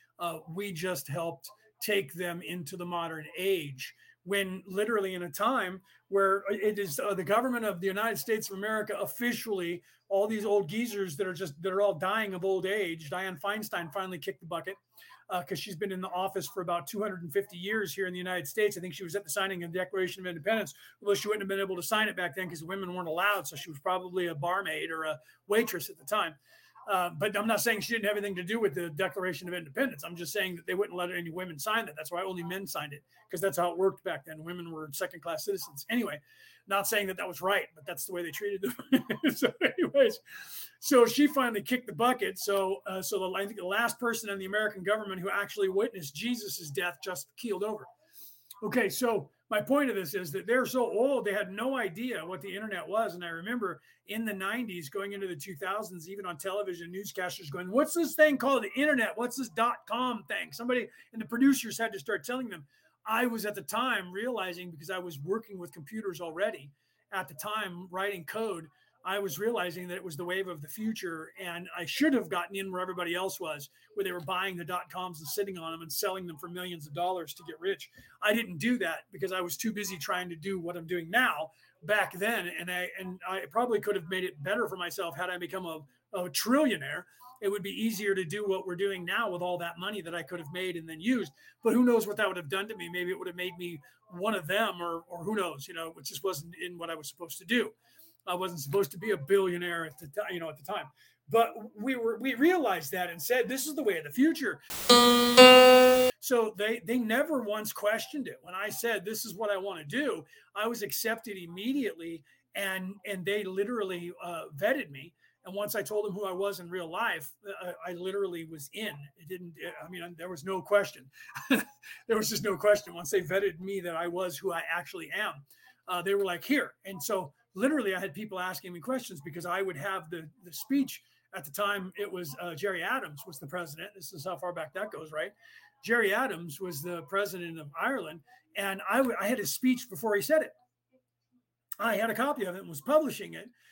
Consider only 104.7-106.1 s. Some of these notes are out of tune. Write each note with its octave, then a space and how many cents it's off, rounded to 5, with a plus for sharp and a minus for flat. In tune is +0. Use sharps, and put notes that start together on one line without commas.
B3 -40
B3 +45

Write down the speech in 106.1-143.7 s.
So they they never once questioned it. When I said this is what I want to do, I was accepted immediately, and and they literally uh, vetted me. And once I told them who I was in real life, I, uh, I literally was in. It didn't. I mean, there was no question. there was just no question. Once they vetted me that I was who I actually am, uh, they were like, "Here." And so literally I had people asking me questions because I would have the the speech at the time. It was uh, Gerry Adams was the president. This is how far back that goes, right? Gerry Adams was the president of Ireland, and I, w- I had his speech before he said it. I had a copy of it and was publishing it.